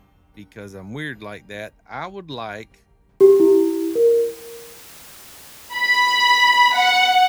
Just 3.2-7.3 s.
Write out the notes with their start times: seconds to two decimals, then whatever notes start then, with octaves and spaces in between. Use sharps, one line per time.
3.21 G4
3.40 E4
3.95 A#4
5.76 B5
6.75 F#5